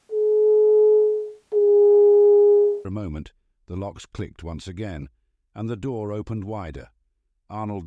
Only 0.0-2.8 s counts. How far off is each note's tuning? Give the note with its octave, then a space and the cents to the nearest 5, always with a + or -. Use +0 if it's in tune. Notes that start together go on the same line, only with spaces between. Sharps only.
G#4 +45
G#4 -20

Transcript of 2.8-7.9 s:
a moment, the locks clicked once again, and the door opened wider. Arnold